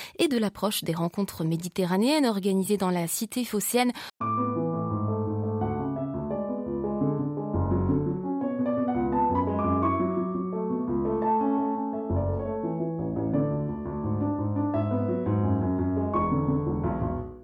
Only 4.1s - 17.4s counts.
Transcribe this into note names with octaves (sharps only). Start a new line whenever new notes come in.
A2 D6
B3
E3
A2
G#2
A3
G#2
A3
D2 F#5
C#3
C#3 E5
D2
G#3 D5
B3
C#2
G#3
D3
D3
G#3
F#1
F#3
D3
F#3
C#4
B2 C#5
B2
D5
B2
F#5
C#2
B3 A5
F#2
B5
G#3
D6
F#2
E4 C#6
F#3
F#3
F#3
A3
B2
C#2
A3
A3 A5
C#4
A3
C#4
A3 E5
F#1
D5
A3
C#5
A3
E3
E3
A1
A1
D3 D5
D2
D2
D2
G#2
D4
G#2
D4
G#2 E5
B3
F#3
G#2
F#2
F#2
F#2
G#3
E1 C#6
D3
D3
E1
B1
B1